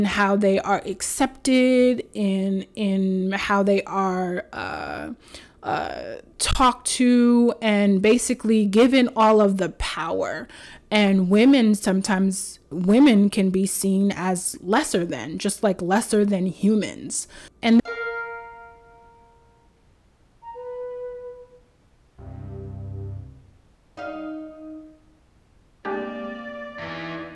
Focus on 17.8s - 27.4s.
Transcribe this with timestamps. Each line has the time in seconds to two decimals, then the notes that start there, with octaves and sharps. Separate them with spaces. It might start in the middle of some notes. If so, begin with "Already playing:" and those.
17.85 A#4 F5
20.42 A#5
20.54 B4
22.18 C#2 G2 C3
23.97 D#4 F5
25.85 G#3 A#3 C4 D4 G4 D5
26.78 E2 E3 D#4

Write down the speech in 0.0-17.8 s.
how they are accepted in in how they are uh, uh, talked to and basically given all of the power. And women sometimes women can be seen as lesser than just like lesser than humans. And